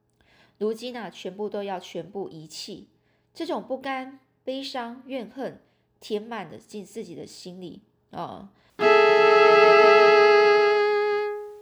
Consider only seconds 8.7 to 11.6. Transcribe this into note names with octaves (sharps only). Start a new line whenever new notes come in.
G#4 A4 E5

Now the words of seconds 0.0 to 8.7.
如今啊，全部都要全部遗弃。这种不甘。悲伤、怨恨填满了进自己的心里啊，